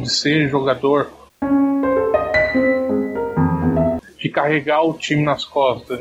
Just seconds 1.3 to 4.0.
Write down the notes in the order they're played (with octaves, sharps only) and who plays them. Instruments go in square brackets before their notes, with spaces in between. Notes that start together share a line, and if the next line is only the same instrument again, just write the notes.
[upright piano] C#4
C5
A4
D#5
B6
C4
G#3
A#4
F2
E2
E5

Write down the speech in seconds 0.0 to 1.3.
de ser jogador,